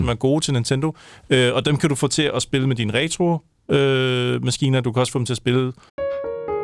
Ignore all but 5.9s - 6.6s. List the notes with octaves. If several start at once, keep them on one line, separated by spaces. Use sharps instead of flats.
C#5
A#4
G#4